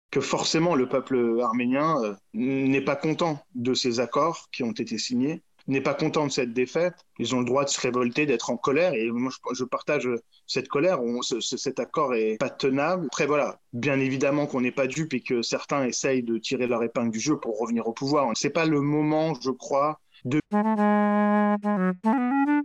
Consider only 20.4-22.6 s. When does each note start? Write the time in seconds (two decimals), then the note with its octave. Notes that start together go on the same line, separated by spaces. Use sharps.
20.51 G#3
20.63 A3
20.77 G#3
21.63 G#3
21.77 F#3
22.04 A3
22.13 C#4
22.18 B3
22.31 C#4
22.46 D4